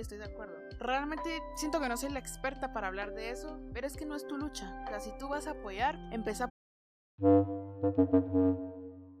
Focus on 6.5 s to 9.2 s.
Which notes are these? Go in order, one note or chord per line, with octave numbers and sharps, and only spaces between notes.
G2
G2
F#2
F#2
F#2